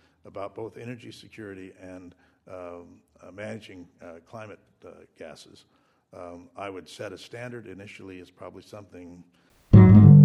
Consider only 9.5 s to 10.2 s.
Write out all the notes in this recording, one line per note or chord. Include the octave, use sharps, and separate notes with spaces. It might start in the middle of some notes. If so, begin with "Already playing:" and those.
G#2 F#3
G#2
G#3
D3 G3